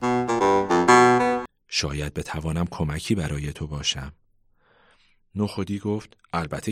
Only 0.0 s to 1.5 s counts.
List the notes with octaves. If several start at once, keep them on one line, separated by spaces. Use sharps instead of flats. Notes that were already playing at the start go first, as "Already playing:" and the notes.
B2
A#2
G2
F2
B2
B3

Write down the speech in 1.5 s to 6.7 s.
شاید بتوانم کمکی برای تو باشم نخودی گفت البته